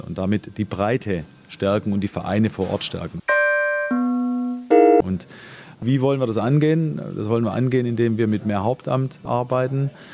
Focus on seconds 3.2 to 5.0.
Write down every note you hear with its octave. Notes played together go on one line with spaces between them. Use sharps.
D5 C6 G6 A#6 D7
B3
D#4 E4 G#4 A#4 F5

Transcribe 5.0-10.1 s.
Und wie wollen wir das angehen? Das wollen wir angehen, indem wir mit mehr Hauptamt arbeiten